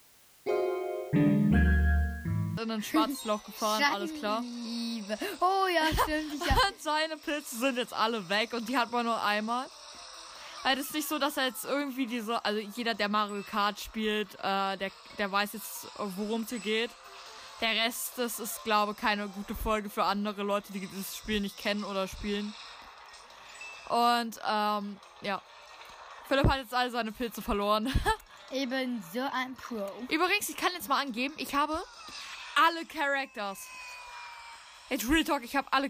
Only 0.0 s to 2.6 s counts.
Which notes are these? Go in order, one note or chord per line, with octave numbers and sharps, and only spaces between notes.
F4 F#4 G#4 C5 D#5 F5
D3 E3 F#3 G#3 D4
D2 F#3 A#3 F5 G6 G#6
G#2 E3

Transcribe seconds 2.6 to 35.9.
in ein schwarzes Loch gefahren, alles klar. Liebe. Oh ja, stimmt. Ich hab, Und seine Pilze sind jetzt alle weg und die hat man nur einmal. Halt ist nicht so, dass er jetzt irgendwie diese, also jeder, der Mario Kart spielt, äh, der, der weiß jetzt, worum es hier geht. Der Rest, das ist, glaube ich, keine gute Folge für andere Leute, die dieses Spiel nicht kennen oder spielen. Und, ähm, ja. Philipp hat jetzt all seine Pilze verloren. eben so ein Pro. Übrigens, ich kann jetzt mal angeben, ich habe alle Characters. Jetzt Real Talk, ich habe alle